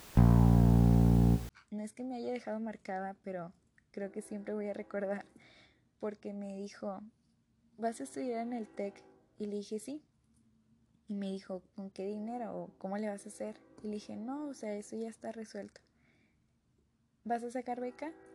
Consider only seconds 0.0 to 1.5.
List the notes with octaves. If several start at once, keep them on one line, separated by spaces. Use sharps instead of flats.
A#1